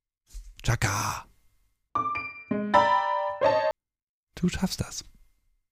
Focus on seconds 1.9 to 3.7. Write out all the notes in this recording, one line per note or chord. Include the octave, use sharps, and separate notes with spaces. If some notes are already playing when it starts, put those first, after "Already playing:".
D6
D7
G#3
D5 G5 A#5 B5 E6 A6
C5 C#5 D#5 A5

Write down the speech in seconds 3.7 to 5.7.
Du schaffst das.